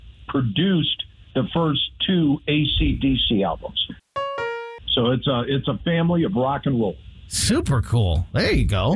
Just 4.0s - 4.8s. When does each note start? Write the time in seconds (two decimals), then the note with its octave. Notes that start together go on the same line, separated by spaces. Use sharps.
4.16 C#5
4.38 A#4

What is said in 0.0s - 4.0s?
produced the first two ACDC albums.